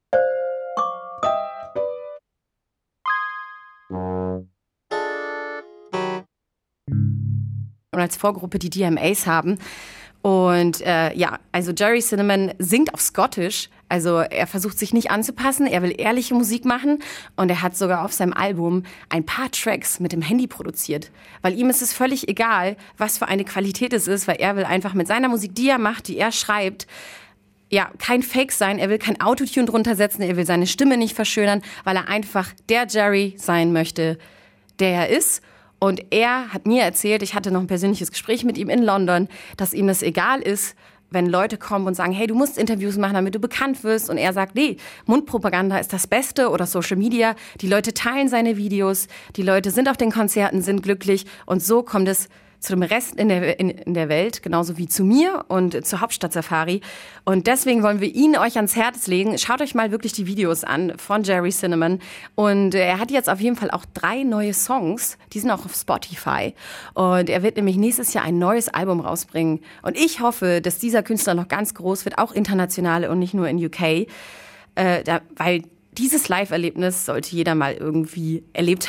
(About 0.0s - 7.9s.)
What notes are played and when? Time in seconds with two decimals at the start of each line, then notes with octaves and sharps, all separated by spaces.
0.13 C5 D5 F5
0.77 C#6 D6
1.23 D#5 E5 G5 D#6
1.75 B4 D5
3.06 C6 D#6 G#6
3.91 F#2
4.91 D4 F4 G#4 A4 D5 D#5
5.93 D#3 F#3 G4 B5
6.88 G#2 C#3